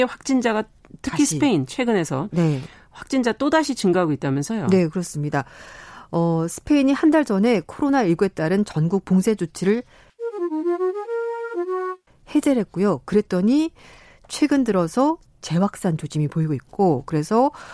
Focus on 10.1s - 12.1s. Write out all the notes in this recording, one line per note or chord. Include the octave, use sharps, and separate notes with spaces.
A#4
G#4
F4
D#4
F4
F#4
G#4
A#4
F4
F#4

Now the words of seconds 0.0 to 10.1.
확진자가 특히 다시. 스페인 최근에서 네. 확진자 또다시 증가하고 있다면서요? 네, 그렇습니다. 어, 스페인이 한 달 전에 코로나19에 따른 전국 봉쇄 조치를